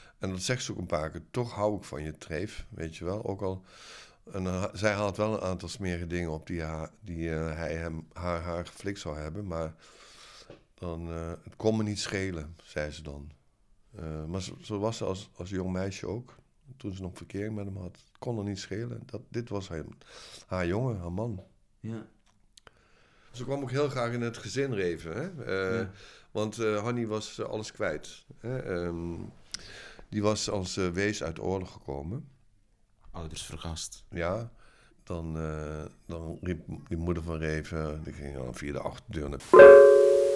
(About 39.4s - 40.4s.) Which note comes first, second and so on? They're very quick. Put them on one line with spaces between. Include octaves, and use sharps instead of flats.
F#4 A4 C#5 G#4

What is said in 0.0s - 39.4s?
En dat zegt ze ook een paar keer. Toch hou ik van je treef, weet je wel. Ook al... En zij had wel een aantal smerige dingen op die, haar, die eh, hij hem, haar, haar geflikt zou hebben. Maar dan, eh, het kon me niet schelen, zei ze dan. Eh, maar zo, zo was ze als, als jong meisje ook. Toen ze nog verkering met hem had. Het kon er niet schelen. Dat, dit was hem, haar jongen, haar man. Ja. Ze kwam ook heel graag in het gezin reven. Hè? Ja. Want Hanny was alles kwijt. Hè? Ehm, Die was als uh, wees uit oorlog gekomen. Ouders vergast. Ja. Dan, uh, dan riep die moeder van Reven, die ging dan via de achterdeur naar